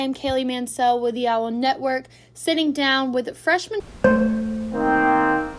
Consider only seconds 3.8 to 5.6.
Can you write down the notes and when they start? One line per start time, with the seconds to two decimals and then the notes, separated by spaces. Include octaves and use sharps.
4.04 A3 C5
4.73 D#3 A#3 C4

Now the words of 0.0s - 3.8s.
am Kaylee Mansell with the Owl Network, sitting down with freshman